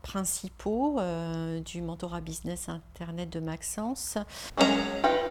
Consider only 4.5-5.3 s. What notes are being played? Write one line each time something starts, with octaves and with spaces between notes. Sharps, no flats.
F#3 G#3 C#4 D#4 A#5
D#4 F4 B4 G5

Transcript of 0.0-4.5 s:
principaux du mentorat business internet de Maxence,